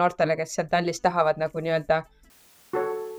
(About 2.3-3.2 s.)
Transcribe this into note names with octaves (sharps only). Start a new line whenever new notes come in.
F#4 A4 C#5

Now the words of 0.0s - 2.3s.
noortele, kes seal tallis tahavad nagu nii-öelda